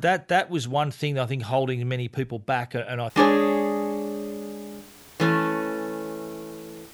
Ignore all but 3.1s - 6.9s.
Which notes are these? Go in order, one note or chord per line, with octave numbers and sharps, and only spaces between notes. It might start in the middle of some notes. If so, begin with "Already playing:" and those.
G#3 D4 G#4 C#5
E3 A3 C#4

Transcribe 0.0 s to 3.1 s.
That that was one thing that I think holding many people back, uh, and I